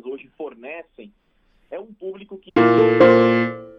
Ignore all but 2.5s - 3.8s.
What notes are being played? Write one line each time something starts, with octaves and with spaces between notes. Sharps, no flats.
A#2 A#3 E4
A4
A#2 A#3 C5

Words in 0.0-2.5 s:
hoje fornecem, é um público que